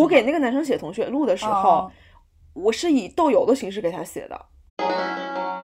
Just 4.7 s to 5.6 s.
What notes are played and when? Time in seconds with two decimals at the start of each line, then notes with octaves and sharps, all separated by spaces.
4.79 F#3 G#4
4.89 F#4
4.98 C#4 E4
5.17 C#4
5.36 F#3